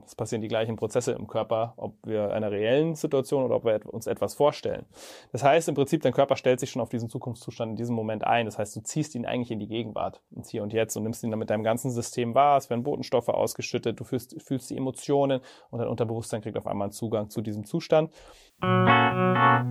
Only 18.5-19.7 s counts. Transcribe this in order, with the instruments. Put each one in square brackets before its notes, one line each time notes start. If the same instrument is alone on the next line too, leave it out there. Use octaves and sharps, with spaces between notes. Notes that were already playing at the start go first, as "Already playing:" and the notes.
[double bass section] A#2 [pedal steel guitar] F#3
[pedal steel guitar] A#3 C#4 F#4 A4
[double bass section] B2 [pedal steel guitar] F#3
[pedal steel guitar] A#3 C#4 F#4 A4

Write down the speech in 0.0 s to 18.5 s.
Es passieren die gleichen Prozesse im Körper, ob wir einer reellen Situation oder ob wir uns etwas vorstellen. Das heißt im Prinzip, dein Körper stellt sich schon auf diesen Zukunftszustand in diesem Moment ein. Das heißt, du ziehst ihn eigentlich in die Gegenwart, ins Hier und Jetzt und nimmst ihn dann mit deinem ganzen System wahr. Es werden Botenstoffe ausgeschüttet, du fühlst, fühlst die Emotionen und dein Unterbewusstsein kriegt auf einmal einen Zugang zu diesem Zustand.